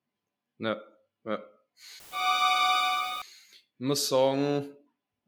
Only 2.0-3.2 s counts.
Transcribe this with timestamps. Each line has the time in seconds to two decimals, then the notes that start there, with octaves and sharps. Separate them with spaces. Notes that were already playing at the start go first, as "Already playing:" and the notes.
2.16 F#5 D6 D#6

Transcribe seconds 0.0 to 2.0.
Ja, ja.